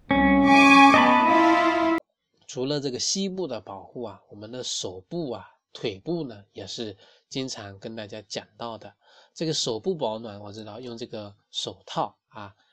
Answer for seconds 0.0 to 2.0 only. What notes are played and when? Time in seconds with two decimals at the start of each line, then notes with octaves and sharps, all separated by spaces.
0.11 C2 C#4
0.47 G#5 C#6 D6
0.94 B3 D#5 A5 B5
1.25 E4 F4